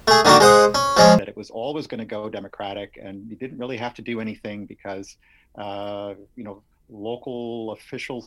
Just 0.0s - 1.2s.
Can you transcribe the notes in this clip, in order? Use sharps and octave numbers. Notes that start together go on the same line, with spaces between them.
A3 G#4
D3 D#3 A#3 D4 F#4
G#3 C5 F#5 D#6
C#4
F3 G#3 C#4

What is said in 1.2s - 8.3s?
that it was always going to go Democratic, and you didn't really have to do anything because, uh, you know, local officials,